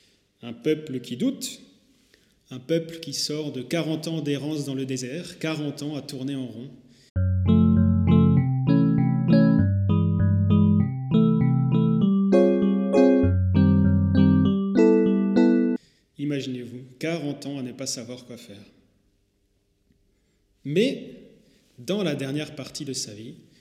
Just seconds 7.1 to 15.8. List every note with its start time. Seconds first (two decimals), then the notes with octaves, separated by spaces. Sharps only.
7.16 F#2
7.46 C#3 F3 A3
7.76 F#2
8.07 C#3 F3 A3
8.37 C3
8.67 E3 A3 C#4
8.98 C3
9.28 E3 A3 C#4
9.59 G2
9.89 E3 G#3
10.19 G2
10.50 E3 G#3
10.80 C3
11.11 E3 A3
11.41 C3
11.72 E3 A3
12.01 G3
12.32 C4 F4 G#4 C#5
12.62 G3
12.93 C4 F4 G#4 C#5
13.23 F#2
13.55 D#3 G3 C4
13.85 F#2
14.15 D#3 G3 C4
14.45 G3
14.75 B3 E4 A4
15.06 G3
15.36 B3 E4 A4